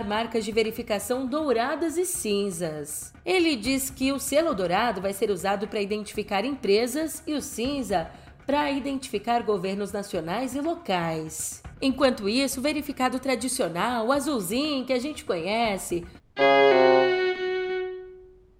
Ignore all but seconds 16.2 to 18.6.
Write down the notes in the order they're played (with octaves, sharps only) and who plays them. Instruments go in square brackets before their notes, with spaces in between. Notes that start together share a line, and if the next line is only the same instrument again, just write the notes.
[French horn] C#3 [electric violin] G#4
[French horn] C3 [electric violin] F#4
[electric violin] F#4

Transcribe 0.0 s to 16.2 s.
marcas de verificação douradas e cinzas. Ele diz que o selo dourado vai ser usado para identificar empresas e o cinza para identificar governos nacionais e locais. Enquanto isso, o verificado tradicional, o azulzinho que a gente conhece,